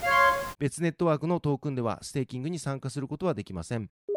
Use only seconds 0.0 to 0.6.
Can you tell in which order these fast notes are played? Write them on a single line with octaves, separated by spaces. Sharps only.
F5 C#5 C6